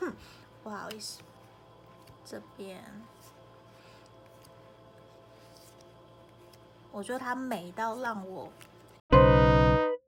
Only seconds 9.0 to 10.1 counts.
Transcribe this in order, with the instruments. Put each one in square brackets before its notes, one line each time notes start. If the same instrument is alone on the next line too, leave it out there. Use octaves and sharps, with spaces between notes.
[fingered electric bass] B1 C#3 [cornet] D#4 [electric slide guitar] B4 [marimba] C5 C6